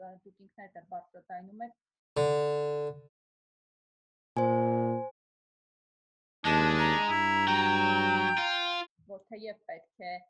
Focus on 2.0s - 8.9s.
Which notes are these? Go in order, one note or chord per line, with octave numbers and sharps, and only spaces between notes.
D3
A#2 C5 G#5
D#2 G#3 D4 A5
A#5
G2 E4
F#3 G5
F4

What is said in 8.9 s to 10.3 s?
որ թեև պետք է